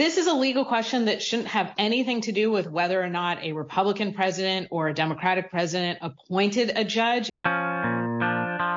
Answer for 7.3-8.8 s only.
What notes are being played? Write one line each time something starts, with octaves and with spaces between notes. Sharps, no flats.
F3 C#4
A#2
F3 D4
F3